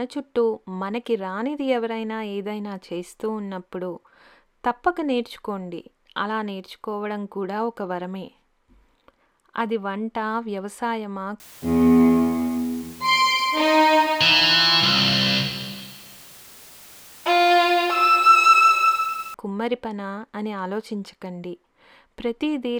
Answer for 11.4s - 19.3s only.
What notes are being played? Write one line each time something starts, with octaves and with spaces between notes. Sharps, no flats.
E2 B3
C6 D7
D#4
E3 F4
C2
F4
E6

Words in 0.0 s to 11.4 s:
చుట్టూ మనకి రానిది ఎవరైనా ఏదైనా చేస్తూ ఉన్నప్పుడు తప్పక నేర్చుకోండి. అలా నేర్చుకోవడం కూడా ఒక వరమే. అది వంట వ్యవసాయమా